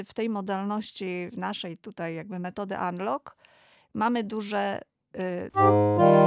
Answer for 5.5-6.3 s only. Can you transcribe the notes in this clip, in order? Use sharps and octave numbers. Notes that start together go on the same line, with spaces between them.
G#2 G4
D#3 G3 F4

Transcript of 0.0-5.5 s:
w tej modalności naszej tutaj jakby metody unlock mamy duże, e,